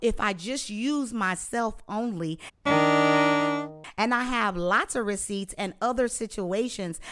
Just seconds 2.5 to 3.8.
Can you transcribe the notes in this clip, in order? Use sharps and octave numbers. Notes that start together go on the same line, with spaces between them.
D#3 D4 D#4